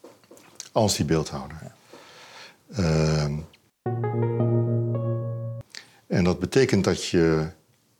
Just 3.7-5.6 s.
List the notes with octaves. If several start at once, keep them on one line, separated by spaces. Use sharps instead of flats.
A#2 F#4
G#4
A#2
A#4
A#2 D#5
A#2
A#2 C#5
A#2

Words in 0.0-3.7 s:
Als die beeldhouder. Uh,